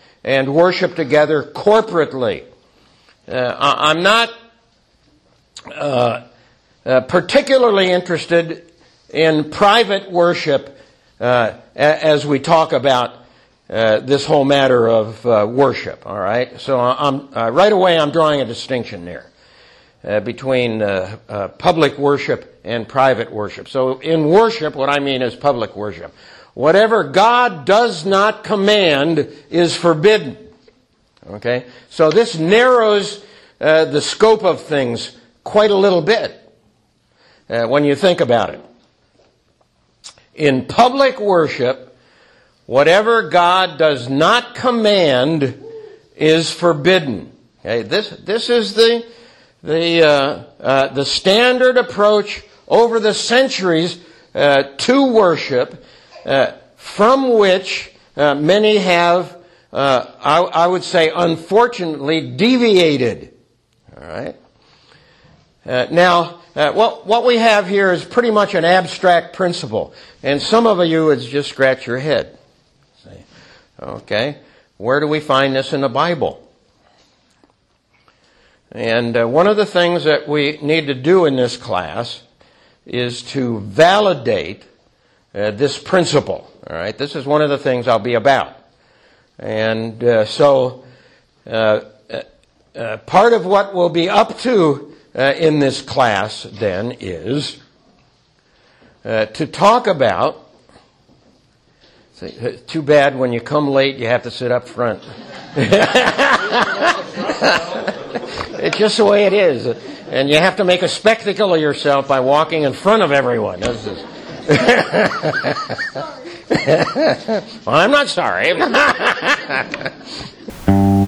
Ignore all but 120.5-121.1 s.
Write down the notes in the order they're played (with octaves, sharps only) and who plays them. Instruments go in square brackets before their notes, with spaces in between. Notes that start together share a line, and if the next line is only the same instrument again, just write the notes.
[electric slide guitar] G2